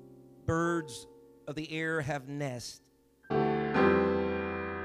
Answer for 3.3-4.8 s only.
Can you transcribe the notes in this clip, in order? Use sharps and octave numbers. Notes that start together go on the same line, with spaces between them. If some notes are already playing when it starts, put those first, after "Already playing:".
Already playing: D2 D3 A3 E4 G4
F2 E3 G3 C4 G4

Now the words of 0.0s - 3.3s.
birds of the air have nests,